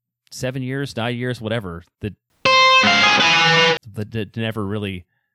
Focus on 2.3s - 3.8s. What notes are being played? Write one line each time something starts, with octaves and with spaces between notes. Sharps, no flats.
C5
G#2 F5
C2 G#4
B4 G#5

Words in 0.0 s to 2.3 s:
seven years, nine years, whatever that